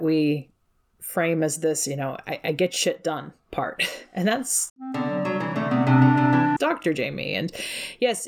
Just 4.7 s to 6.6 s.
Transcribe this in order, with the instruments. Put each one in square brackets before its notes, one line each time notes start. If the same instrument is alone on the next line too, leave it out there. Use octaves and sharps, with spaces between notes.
[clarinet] C4
[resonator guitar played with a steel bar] D3 [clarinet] B3
[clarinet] F#3
[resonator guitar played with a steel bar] F#3 [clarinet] G3
[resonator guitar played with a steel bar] E3
[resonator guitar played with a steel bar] D3 [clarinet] A3
[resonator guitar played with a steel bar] C3 [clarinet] B3
[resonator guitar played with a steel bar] C3 [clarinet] D4
[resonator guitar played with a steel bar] D3
C3
E3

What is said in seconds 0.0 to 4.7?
we frame as this, you know, I, I, get shit done part. And that's